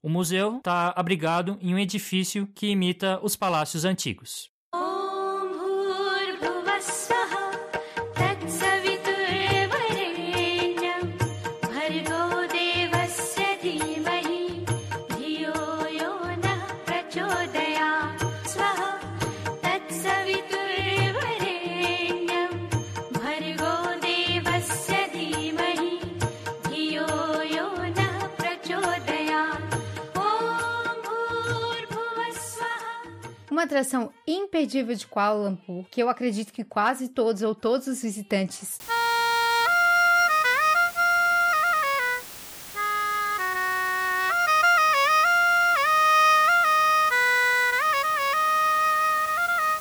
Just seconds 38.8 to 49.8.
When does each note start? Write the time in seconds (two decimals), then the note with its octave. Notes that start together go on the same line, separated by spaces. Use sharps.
38.90 A#4
39.67 F5
40.29 D#5
40.44 B4
40.60 D#5
40.75 F5
40.97 F5
41.53 D#5
41.63 F5
41.73 D#5
41.83 C#5
41.99 B4
42.76 G#4
43.38 F#4
43.55 F#4
44.32 F5
44.47 D#5
44.63 F5
44.78 D#5
44.94 C#5
45.09 D#5
45.24 F5
45.76 C#5
45.86 D#5
46.48 F5
46.64 D#5
47.11 B4
47.72 B4
47.82 D#5
47.93 C#5
48.04 D#5
48.19 C#5
48.34 D#5
49.27 D#5
49.37 F5
49.48 F5
49.58 D#5